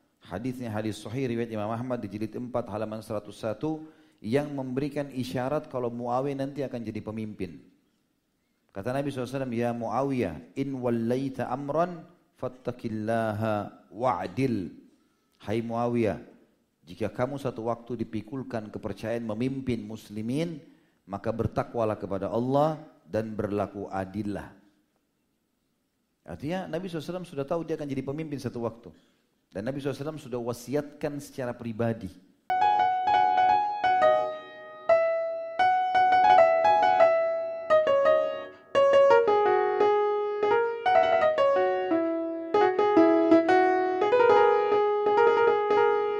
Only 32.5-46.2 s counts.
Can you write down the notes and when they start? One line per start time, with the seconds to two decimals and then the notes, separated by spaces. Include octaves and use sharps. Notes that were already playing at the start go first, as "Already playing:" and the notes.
Already playing: F#5
32.61 G#5
32.79 F#5
33.07 G#5
33.14 F#5
33.37 F#5
33.49 G#5
33.84 F#5
34.02 D#5
34.89 E5
35.59 F#5
35.95 F#5
36.12 F#5
36.24 G#5
36.30 F#5
36.38 E5
36.64 G#5
36.83 F#5
37.00 E5
37.70 D#5
37.87 C#5
38.05 D#5
38.75 C#5
38.93 C#5
39.10 A#4
39.28 G#4
39.46 F#4
39.80 G#4
40.43 G#4
40.51 A#4
40.86 F#5
40.95 E5
41.03 F#5
41.12 E5
41.21 D#5
41.38 C#5
41.56 F#4
41.91 E4
42.54 G#4
42.61 F#4
42.79 G#4
42.97 E4
43.31 E4
43.49 F#4
44.01 G#4
44.12 B4
44.19 A#4
44.29 G#4
44.36 A#4
44.72 G#4
45.06 G#4
45.17 A#4
45.27 G#4
45.37 A#4
45.47 G#4
45.70 G#4
45.77 A#4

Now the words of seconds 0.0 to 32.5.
hadisnya hadis sahih riwayat Imam Ahmad di jilid 4 halaman 101 yang memberikan isyarat kalau Muawiyah nanti akan jadi pemimpin. Kata Nabi SAW, Ya Muawiyah, in wallaita amran fattakillaha wa'dil. Hai Muawiyah, jika kamu satu waktu dipikulkan kepercayaan memimpin muslimin, maka bertakwalah kepada Allah dan berlaku adillah. Artinya Nabi SAW sudah tahu dia akan jadi pemimpin satu waktu. Dan Nabi SAW sudah wasiatkan secara pribadi.